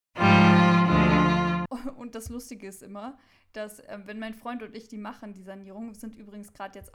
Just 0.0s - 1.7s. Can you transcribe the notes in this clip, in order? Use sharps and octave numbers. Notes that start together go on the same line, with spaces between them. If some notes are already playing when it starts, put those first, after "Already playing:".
G#2 F3 G3 F4
D2 D3 F3 G#3 F4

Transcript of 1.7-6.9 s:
und das Lustige ist immer, dass ähm, wenn mein Freund und ich die machen, die Sanierung, sind übrigens gerade jetzt